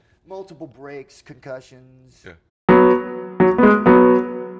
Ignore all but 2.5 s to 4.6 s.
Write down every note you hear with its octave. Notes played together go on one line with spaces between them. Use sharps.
F#3 B3
F#3
B3
G#3
F#3 B3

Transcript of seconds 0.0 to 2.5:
multiple breaks, concussions. Yeah.